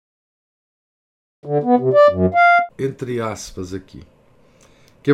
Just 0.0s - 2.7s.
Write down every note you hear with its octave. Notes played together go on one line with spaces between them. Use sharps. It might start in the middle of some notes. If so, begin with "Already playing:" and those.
D3
B3
C3
D5
F#2
F5